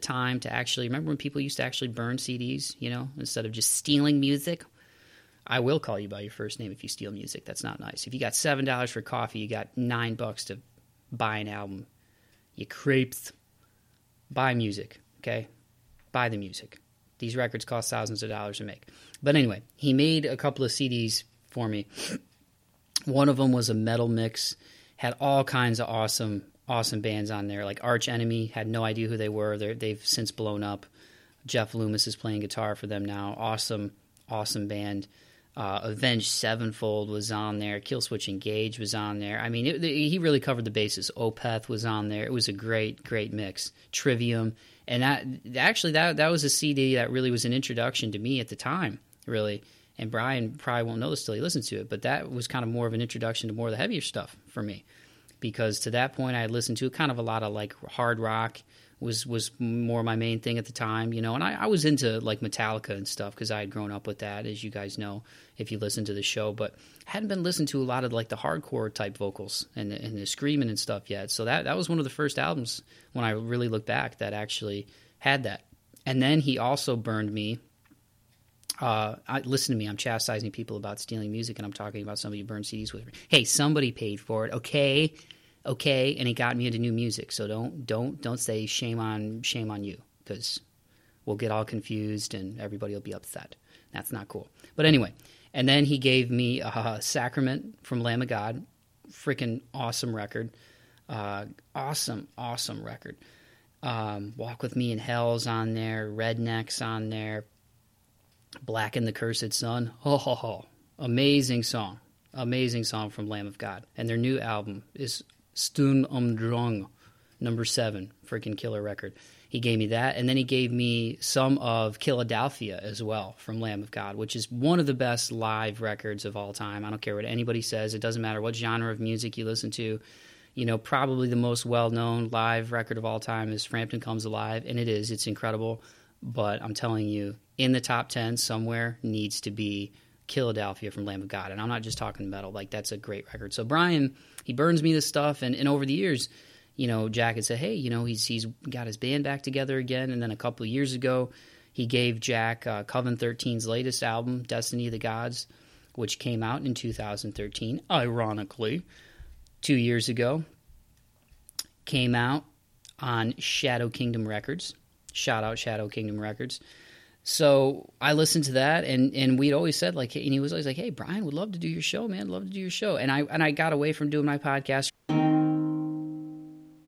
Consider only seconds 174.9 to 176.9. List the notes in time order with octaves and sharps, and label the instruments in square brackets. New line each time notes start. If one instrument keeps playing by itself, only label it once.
[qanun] D#3 C4 A#4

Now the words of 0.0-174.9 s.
time to actually remember when people used to actually burn CDs, you know, instead of just stealing music. I will call you by your first name if you steal music. That's not nice. If you got seven dollars for coffee, you got nine bucks to buy an album. You creeps. Buy music, okay? Buy the music. These records cost thousands of dollars to make. But anyway, he made a couple of CDs for me. One of them was a metal mix, had all kinds of awesome, awesome bands on there. Like Arch Enemy, had no idea who they were. They're, they've since blown up. Jeff Loomis is playing guitar for them now. Awesome, awesome band. Uh, Avenged Sevenfold was on there. Killswitch Engage was on there. I mean, it, he really covered the bases. Opeth was on there. It was a great, great mix. Trivium, and that actually that that was a CD that really was an introduction to me at the time, really. And Brian probably won't know this till he listens to it, but that was kind of more of an introduction to more of the heavier stuff for me, because to that point I had listened to kind of a lot of like hard rock was was more my main thing at the time, you know. And I, I was into like Metallica and stuff because I had grown up with that, as you guys know if you listen to the show. But hadn't been listening to a lot of like the hardcore type vocals and and the screaming and stuff yet. So that that was one of the first albums when I really look back that actually had that. And then he also burned me. Uh, I, listen to me. I'm chastising people about stealing music, and I'm talking about somebody who burned CDs with me. Hey, somebody paid for it. Okay, okay, and it got me into new music. So don't don't don't say shame on shame on you because we'll get all confused and everybody will be upset. That's not cool. But anyway, and then he gave me a Sacrament from Lamb of God, freaking awesome record, uh, awesome awesome record. Um, Walk with Me in Hell's on there, Rednecks on there, Blacken the Cursed Sun. Ho ho ho! Amazing song amazing song from Lamb of God. And their new album is Stund um Drang, number seven, freaking killer record. He gave me that, and then he gave me some of Killadelphia as well from Lamb of God, which is one of the best live records of all time. I don't care what anybody says; it doesn't matter what genre of music you listen to. You know, probably the most well-known live record of all time is Frampton Comes Alive, and it is. It's incredible, but I'm telling you, in the top ten somewhere needs to be Killadelphia from Lamb of God. And I'm not just talking metal, like that's a great record. So Brian, he burns me this stuff and, and over the years, you know, Jack had said, Hey, you know, he's he's got his band back together again and then a couple of years ago he gave Jack uh, Coven 13's latest album, Destiny of the Gods, which came out in 2013, ironically, two years ago. Came out on Shadow Kingdom Records. Shout out Shadow Kingdom Records. So I listened to that, and and we'd always said like, and he was always like, "Hey, Brian, would love to do your show, man. Love to do your show." And I and I got away from doing my podcast